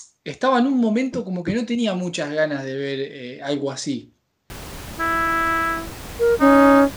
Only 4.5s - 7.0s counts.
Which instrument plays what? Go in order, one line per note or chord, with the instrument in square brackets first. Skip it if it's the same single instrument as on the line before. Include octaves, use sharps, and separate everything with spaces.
[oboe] E4
[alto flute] A#4
[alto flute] C#4 [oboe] D#4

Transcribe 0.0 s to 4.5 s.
estaba en un momento como que no tenía muchas ganas de ver eh, algo así.